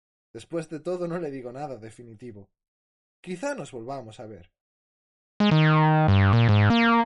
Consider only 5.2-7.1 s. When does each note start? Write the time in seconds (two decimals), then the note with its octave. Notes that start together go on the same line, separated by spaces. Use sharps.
5.40 G#3
5.51 D#3
6.08 G2
6.33 A#2
6.49 G#2
6.70 A#3